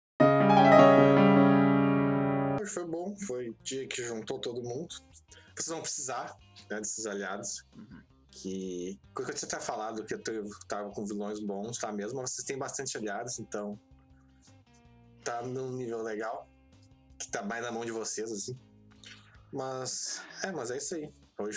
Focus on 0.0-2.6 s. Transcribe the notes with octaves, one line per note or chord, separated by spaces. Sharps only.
C#3 D#5
G3
G#5
C#4 G5
E5
D#5
C#3 C#5
C#3
G3
C#4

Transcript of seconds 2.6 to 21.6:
hoje foi bom, foi dia que juntou todo mundo. Vocês vão precisar né, desses aliados. Uhum. Que. Quando você tá falado que eu tava com vilões bons, tá mesmo, mas vocês têm bastante aliados, então. Tá num nível legal. Que tá mais na mão de vocês, assim. Mas. É, mas é isso aí. Hoje